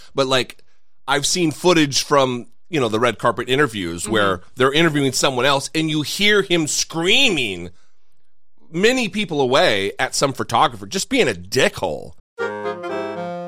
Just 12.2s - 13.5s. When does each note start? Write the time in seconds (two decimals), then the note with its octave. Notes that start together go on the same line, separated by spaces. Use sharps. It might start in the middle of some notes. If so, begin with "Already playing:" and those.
12.39 G#2 G4 A#4
12.64 F3 F4 G#4
12.83 F4
12.90 G#2 E4 G4
13.16 F3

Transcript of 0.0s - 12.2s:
but like I've seen footage from you know the red carpet interviews where mm-hmm. they're interviewing someone else, and you hear him screaming many people away at some photographer just being a dickhole.